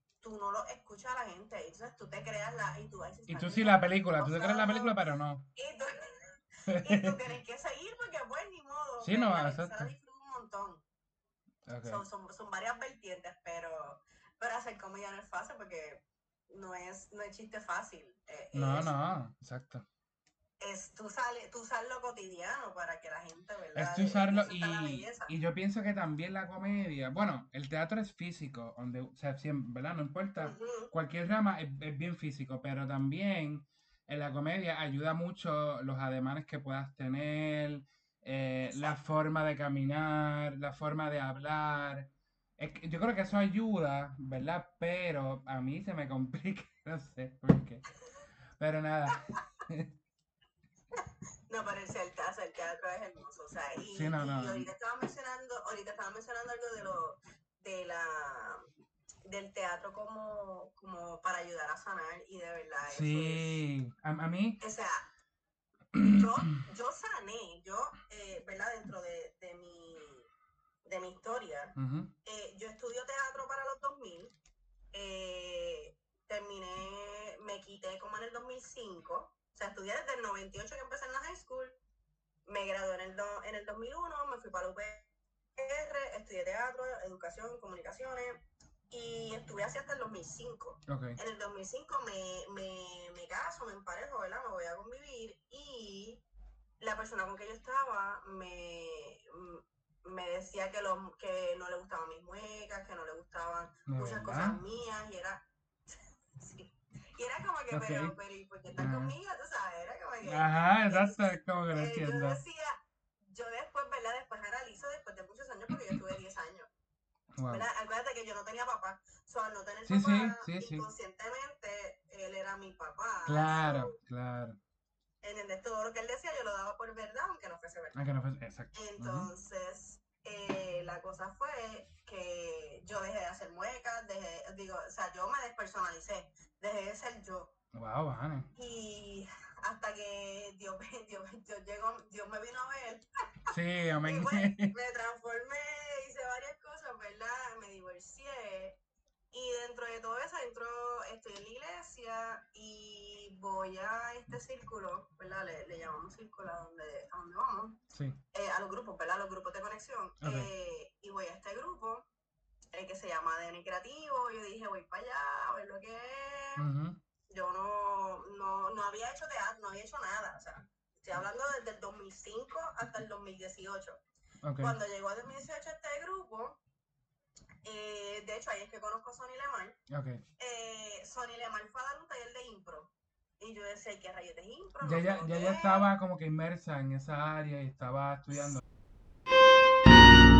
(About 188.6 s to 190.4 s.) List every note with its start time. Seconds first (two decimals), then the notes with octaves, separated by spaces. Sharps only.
189.28 C5
189.86 A#1 F#2 A#5 F#6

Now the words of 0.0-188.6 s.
tú no lo escuchas a la gente. Entonces tú te creas la. Y tú, vas y tú sí la película, tú te creas la película, pero no. Y tú, y tú tienes que seguir porque, pues, ni modo. Sí, no, la un montón. Okay. Son, son, son varias vertientes, pero, pero hacer comedia no es fácil porque no es, no es chiste fácil. Eh, No, es, no, exacto. Es tú sales, tú usar lo cotidiano para que la gente, ¿verdad? Es tú usarlo está la y, yo pienso que también la comedia, bueno, el teatro es físico, donde, o sea, siempre, ¿verdad? No importa, cualquier rama es, es bien físico, pero también en la comedia ayuda mucho los ademanes que puedas tener, eh, la forma de caminar, la forma de hablar. Es que yo creo que eso ayuda, ¿verdad? Pero a mí se me complica, no sé por qué. Pero nada. No, pero el teatro, el teatro es hermoso, o sea, y, Sí, no, no. y ahorita estaba mencionando, ahorita estaba mencionando algo de lo, de la, del teatro como, como para ayudar a sanar y de verdad eso Sí, a, a mí, es, o sea, yo, yo sané, yo, eh, ¿verdad? Dentro de, de mi, de mi historia, eh, yo estudio teatro para los 2000, eh, terminé, me quité como en el 2005, o sea, estudié desde el 98 que empecé en la high school, me gradué en el, do- en el 2001, me fui para la UPR, estudié teatro, educación, comunicaciones, y estuve así hasta el 2005. ok, En el 2005 me, me, me caso, me emparejo, ¿verdad? Me voy a convivir y la persona con que yo estaba me, me decía que, lo, que no le gustaban mis muecas, que no le gustaban ¿De muchas verdad? cosas mías y era... sí. Y era como que, pero, pero, ¿y por qué estás conmigo? Tú sabes, era como que... Ajá, exacto, es como que no eh, yo entiendo. decía, yo después, ¿verdad? Después analizo después de muchos años porque yo estuve 10 años. Wow. Acuérdate que yo no tenía papá. So, al no tener Sí, papá, sí, sí. inconscientemente, él era mi papá. Claro, So, claro. ¿Entendés? Todo lo que él decía yo lo daba por verdad, aunque no fuese verdad. Ah, que no fue, exacto. Entonces, eh, la cosa fue que yo dejé de hacer muecas, dejé, digo, o sea, yo me despersonalicé, dejé de ser yo. Wow. Y hasta que Dios, me- Dios, Dios llegó, Dios me vino a ver Sí, Y pues, me transformé, hice varias cosas, ¿verdad? Me divorcié. Y dentro de todo eso, dentro, estoy en la iglesia y voy a este círculo, ¿verdad? Le, le llamamos círculo a donde, a donde vamos, Sí, eh, a los grupos, ¿verdad? A los grupos de conexión. Eh, y voy a este grupo eh, que se llama ADN Creativo. Yo dije, voy para allá, a ver lo que es yo no, no, no había hecho teatro, no había hecho nada. O sea, estoy hablando desde el 2005 hasta el 2018. ok. Cuando llegó a 2018 este grupo, eh, de hecho ahí es que conozco a Sonny Lemar, Ok. eh, Sonny Lemar fue a dar un taller de impro. Y yo decía, ¿qué rayos de impro? Ya, No ya, ya, ya es". estaba como que inmersa en esa área y estaba estudiando.